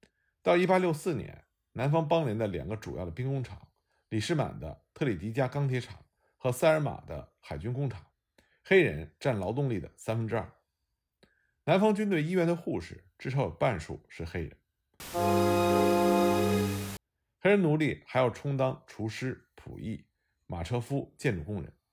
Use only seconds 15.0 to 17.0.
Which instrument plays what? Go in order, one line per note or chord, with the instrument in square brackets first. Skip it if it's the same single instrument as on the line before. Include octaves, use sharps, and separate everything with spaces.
[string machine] G2 G#4 D#6 [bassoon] F3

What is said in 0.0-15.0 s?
到1864年，南方邦联的两个主要的兵工厂—— 李士满的特里迪加钢铁厂和塞尔玛的海军工厂，黑人占劳动力的三分之二。南方军队医院的护士至少有半数是黑人。